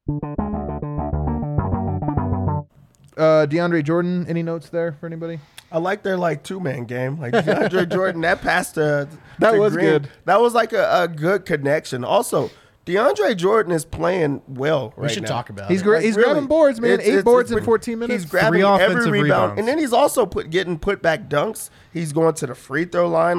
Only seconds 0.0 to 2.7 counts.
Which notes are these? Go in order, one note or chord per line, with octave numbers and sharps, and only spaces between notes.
D3
D3
D2 G#3
D2
D3
D3
D2
D2
D3 A#3
D3
F#2
G#3
F#2 A#3
D3
D3
D4
F#2 B3
F#2
D3